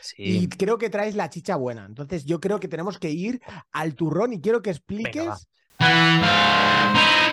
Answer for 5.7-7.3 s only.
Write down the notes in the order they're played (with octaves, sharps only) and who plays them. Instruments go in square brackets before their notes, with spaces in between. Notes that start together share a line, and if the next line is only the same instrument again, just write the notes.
[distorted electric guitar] E3 [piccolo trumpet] F#5
[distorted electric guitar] G#2 F5 [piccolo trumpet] C5
[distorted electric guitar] D#4 E4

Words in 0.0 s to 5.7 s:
y creo que traes la chicha buena. Entonces, yo creo que tenemos que ir al turrón y quiero que expliques